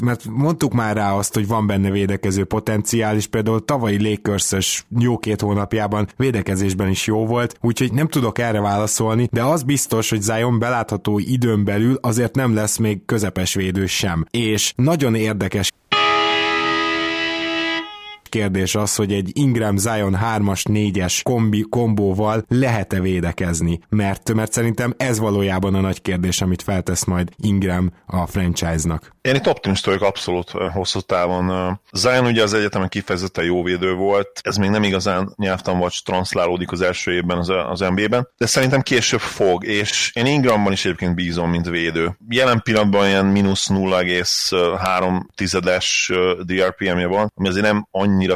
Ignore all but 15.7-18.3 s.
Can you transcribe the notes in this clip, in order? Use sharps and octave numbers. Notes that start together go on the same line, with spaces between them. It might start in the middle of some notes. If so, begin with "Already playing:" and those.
E4 G#4 D5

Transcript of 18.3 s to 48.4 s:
kérdés az, hogy egy Ingram Zion 3-as, 4-es kombi, kombóval lehet-e védekezni, mert, mert szerintem ez valójában a nagy kérdés, amit feltesz majd Ingram a franchise-nak. Én itt optimista vagyok abszolút hosszú távon. Zion ugye az egyetemen kifejezetten jó védő volt, ez még nem igazán nyelvtan vagy transzlálódik az első évben az, az NBA-ben, de szerintem később fog, és én Ingramban is egyébként bízom, mint védő. Jelen pillanatban ilyen mínusz 0,3 tizedes DRPM-je van, ami azért nem annyira